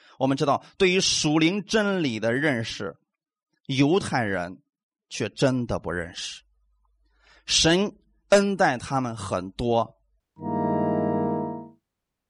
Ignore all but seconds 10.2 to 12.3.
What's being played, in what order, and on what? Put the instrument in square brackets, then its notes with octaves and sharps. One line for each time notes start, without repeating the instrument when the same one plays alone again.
[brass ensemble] G2 D#3 G#3 A#3 E4 A#5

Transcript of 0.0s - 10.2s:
我们知道，对于属灵真理的认识，犹太人却真的不认识。神恩待他们很多，